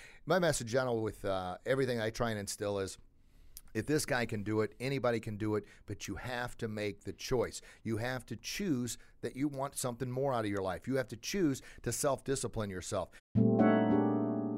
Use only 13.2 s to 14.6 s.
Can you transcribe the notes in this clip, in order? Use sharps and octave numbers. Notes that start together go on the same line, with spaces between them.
A#2 G3 A3 C4
A3 D4 D#4 C#5 E5 F#5
A#3 D4 G4 G#4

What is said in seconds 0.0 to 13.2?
my message, John, with uh, everything I try and instill is if this guy can do it, anybody can do it, but you have to make the choice. You have to choose that you want something more out of your life. You have to choose to self discipline yourself.